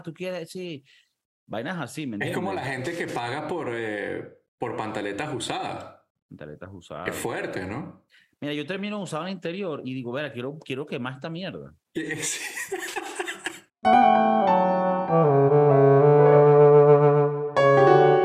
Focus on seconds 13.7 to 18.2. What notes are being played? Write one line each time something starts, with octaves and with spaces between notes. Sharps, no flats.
A3 F#5
B3 G5
A3 F#5
G5
G3
F#3 A5
E3 G5
D3
C#3
D3
C#3 E5
D3
B4
C#5
D5
C#3 C#5
G4
D3 F#4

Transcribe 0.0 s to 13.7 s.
tú quieres, sí, Vainas así, ¿me Es como la gente que paga por, eh, por pantaletas usadas. Pantaletas usadas. Es fuerte, ¿no? Mira, yo termino usado en el interior y digo, verá, quiero, quiero quemar esta mierda.